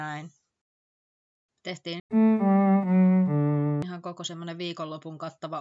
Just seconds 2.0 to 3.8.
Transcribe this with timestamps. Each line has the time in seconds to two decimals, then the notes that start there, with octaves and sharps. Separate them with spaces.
2.13 A3
2.42 G3
2.86 F#3
3.30 D3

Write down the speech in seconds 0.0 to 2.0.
näin. Tehtiin